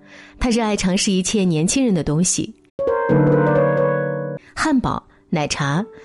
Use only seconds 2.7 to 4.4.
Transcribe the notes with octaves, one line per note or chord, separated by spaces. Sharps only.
C#5
A#4 C5
D3 F#3 A#3 D#4 A4 B4
B4
A#4 C5
D5
B4 C#5
B4 C#5